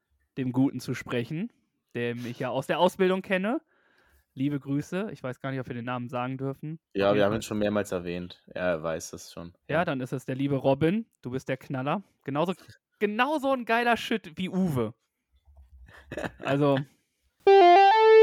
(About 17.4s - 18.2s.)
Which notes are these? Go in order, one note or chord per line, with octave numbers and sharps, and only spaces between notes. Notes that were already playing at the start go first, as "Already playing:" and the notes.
G4
F4
G4
A4